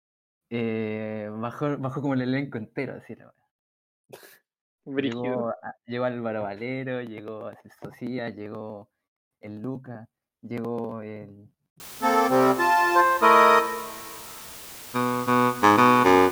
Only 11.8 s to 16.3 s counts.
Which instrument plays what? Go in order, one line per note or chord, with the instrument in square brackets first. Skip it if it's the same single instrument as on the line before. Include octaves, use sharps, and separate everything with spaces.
[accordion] A#3 C4 A4
C3 G3 C4
F4 A5
[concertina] C5
[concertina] A3 E4 A#4 [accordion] D#5 D#6
[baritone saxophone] B2
B2
G#2
B2
F#2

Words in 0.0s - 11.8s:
eh, bajó, bajó como el elenco entero, así la. Llegó, llegó Álvaro Valero, llegó Socia, llegó el Luca, llegó el,